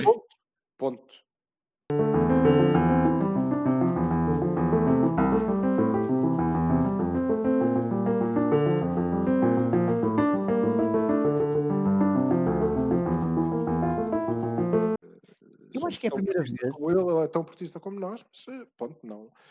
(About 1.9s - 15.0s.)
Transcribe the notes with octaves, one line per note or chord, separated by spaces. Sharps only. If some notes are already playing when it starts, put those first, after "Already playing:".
Already playing: D3
A3
E2
C4
D3
F3
E2
C4
E3
G3
C3
D4
C3
F3
E2
E2
D3
F3
E2
A3
C3
E3
C2
A3
G3
C4
A2
G4
C3
E3
E2
E2
C3
G3
F2
C4
A3
C4
A#2
A#2
G3
A#3
A#2
D4
D3
F3
F2
F2
G3
C4
A#2
A#2
F3
A#3
A2
D4
G3
A#3
A2
E4
A3
D4
D3
D3
D3
G3
G2
D4
C3
F3
D2
A3
C3
F3
E2
E2
E3
A#3
E2
F4
A3
E4
A#2
A#2
F3
A3